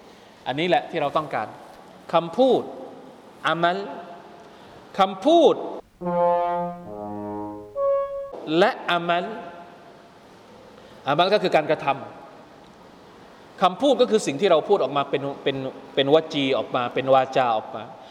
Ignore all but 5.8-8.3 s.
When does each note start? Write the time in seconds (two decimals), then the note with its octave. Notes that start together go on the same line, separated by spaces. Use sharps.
6.02 F3
6.84 G#2
7.76 C#5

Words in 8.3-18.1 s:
และอามัลอามัลก็คือการกระทคำพูดก็คือสิ่งที่เราพูดออกมาเป็นเป็นเป็นวจีออกมา เป็นวาจาออกมา